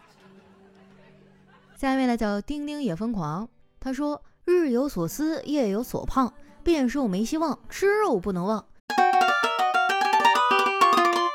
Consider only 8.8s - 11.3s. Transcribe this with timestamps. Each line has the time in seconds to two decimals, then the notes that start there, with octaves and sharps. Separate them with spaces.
8.90 G#5
8.98 F#4 G5
9.13 F#4
9.21 F5
9.28 D5
9.43 A#4 E5
9.59 F#4 D#5
9.74 F#4 F5
9.89 G4 G5
10.01 G4 G#5
10.13 A5
10.20 D5 A#5
10.35 B4 D#6
10.51 G4
10.59 D6
10.66 G4
10.81 F4 C#6
10.93 F4 D#6
11.05 D6
11.13 D5 C6